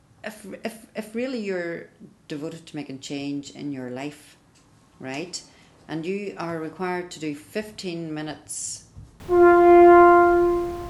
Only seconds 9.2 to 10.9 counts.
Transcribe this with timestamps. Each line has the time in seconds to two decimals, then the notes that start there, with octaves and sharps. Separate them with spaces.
9.31 F4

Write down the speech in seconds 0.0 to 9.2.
if if if really you're devoted to making change in your life, right? And you are required to do 15 minutes